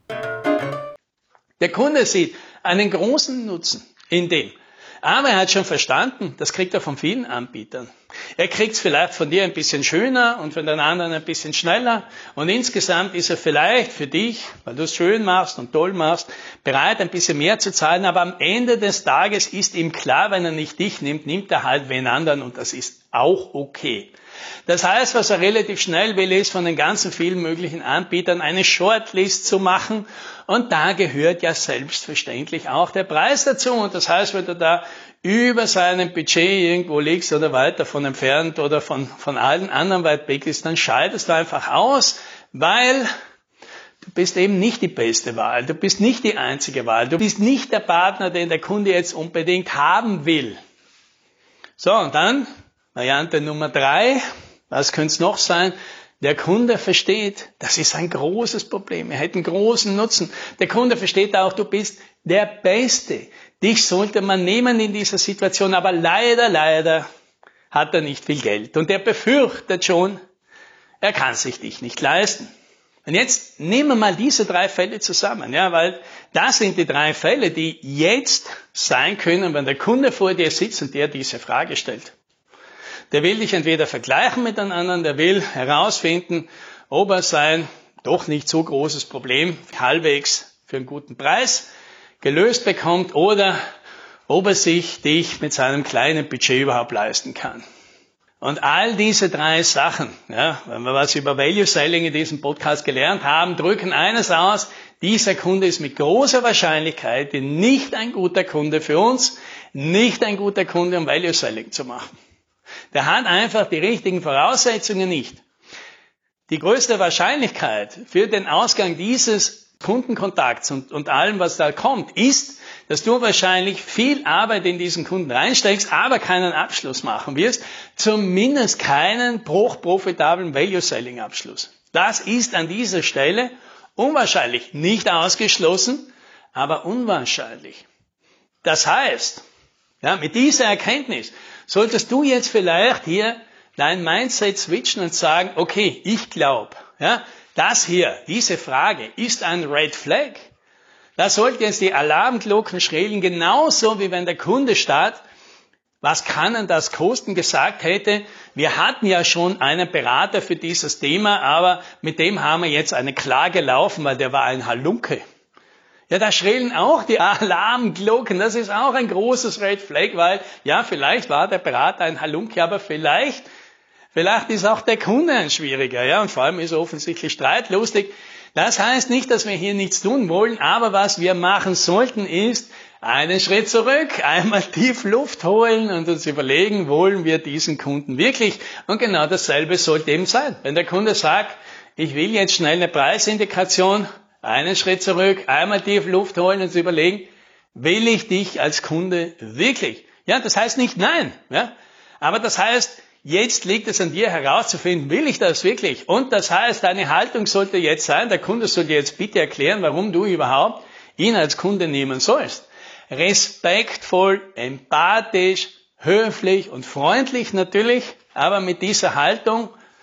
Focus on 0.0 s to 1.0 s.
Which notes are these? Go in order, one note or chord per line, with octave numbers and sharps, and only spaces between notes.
B2 A3
A#2
C4 D4 F4 G#4 D#5
A#2 C#3 C#5
D5